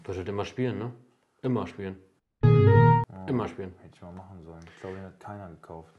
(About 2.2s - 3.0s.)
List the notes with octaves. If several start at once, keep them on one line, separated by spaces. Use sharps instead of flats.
A#2 D#3 G#4
G#2 C3
A#4
A#2 D#3